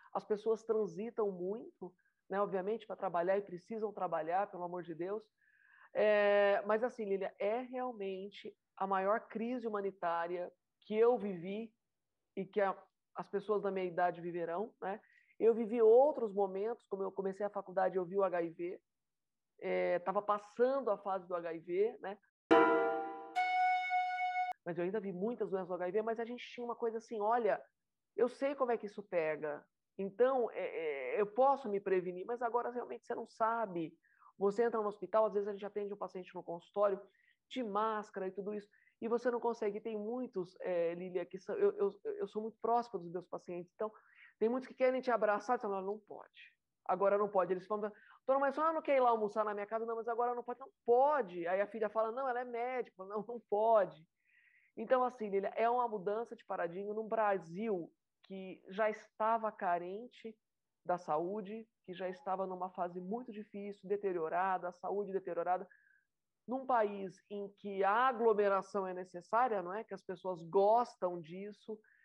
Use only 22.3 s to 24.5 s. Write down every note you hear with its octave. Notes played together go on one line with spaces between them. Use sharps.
E4 G4 A#4
F#5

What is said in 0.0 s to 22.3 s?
as pessoas transitam muito, né, obviamente, para trabalhar e precisam trabalhar, pelo amor de Deus. É, mas assim, Lília, é realmente a maior crise humanitária que eu vivi e que a, as pessoas da minha idade viverão. Né? Eu vivi outros momentos, como eu comecei a faculdade, eu vi o HIV, estava é, passando a fase do HIV, né?